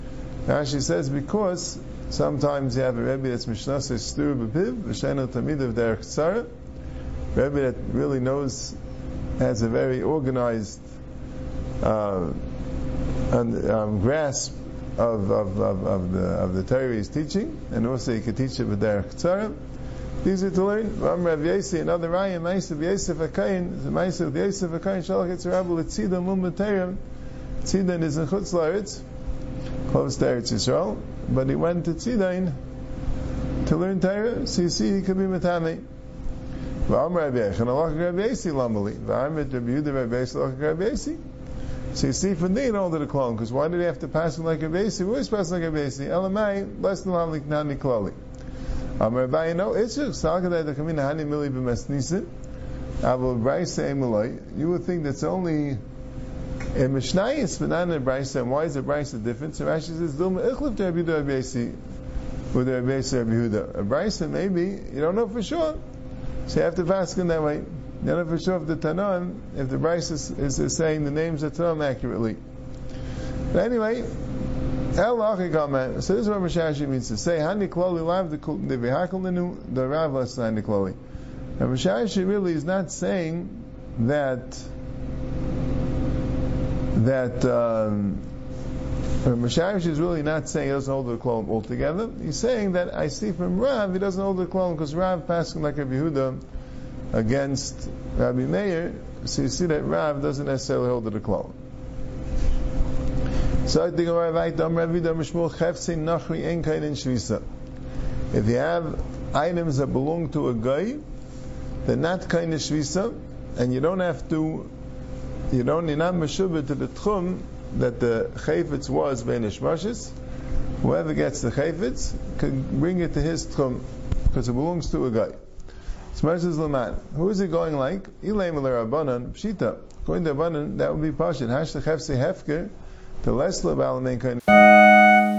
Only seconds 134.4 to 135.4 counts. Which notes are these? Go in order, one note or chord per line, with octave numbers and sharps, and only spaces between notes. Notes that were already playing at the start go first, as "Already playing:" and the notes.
G#3 D#5 F#5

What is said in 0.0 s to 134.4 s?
Rashi says because sometimes you have a Rebbe that's mishnasa stur b'piv, v'shena tamid of derech tzara, Rebbe that really knows, has a very organized uh, and, um, grasp of, of, of, of, the of the Torah he's teaching, and also he could teach it with derech tzara. These are to learn. Ram Rav Yesi, another Raya, Ma'asav Yosef Akayin, the Ma'asav Yosef Akayin, Shalach Yitzharabu, Litzidan Mum B'Teirim, Tzidan is in Chutz Laretz, close to Eretz Yisrael, but he went to Tzidan to learn Torah, so you see he could be Matami. V'am Rav Yechan, Alach Rav Yesi Lamali, V'am Rav Yehuda Rav Yesi, Alach Rav Yesi. So you see, from there don't do the clone, because why did he have to pass him like a Yesi? We always pass like a Yesi. Elamai, less than Lamlik Nani Klali. Amar Abaye, no, it's just Salkadai Hani Mili b'Mesnisin. Aval Braisa Emulai. You would think that's only a Mishnayis, but not in a Braisa. And why is the Braisa different? So Rashi says, Dilma Ichlif to Rabbi Yehuda Rabbi with Yesi Rabbi Yehuda. A Braisa, maybe, you don't know for sure. So you have to ask in that way. You don't know for sure if the Tanan, if the Braisa is, is, is saying the names of Tanan accurately. But anyway. So this is what Rashashi means to say. Hani kloli lav the v'hakol nenu the rav l'snain the kloli. And Rashashi really is not saying that that um, Rashashi is really not saying he doesn't hold the kloli altogether. He's saying that I see from Rav he doesn't hold the kloli because Rav passing like Rabbi Yehuda against Rabbi Meir. So you see that Rav doesn't necessarily hold the kloli. So I think If you have items that belong to a guy, they're not kind of shvisa, and you don't have to, you don't, you're not meshubah to the tchum that the chayfetz was beinish mashis. Whoever gets the chayfetz can bring it to his tchum because it belongs to a guy. Smarsis Laman. Who is it going like? Ilay Rabbanan, Pshita. According to Rabbanan, that would be Pashit. Hash the chefse hefker, the less lebal main kind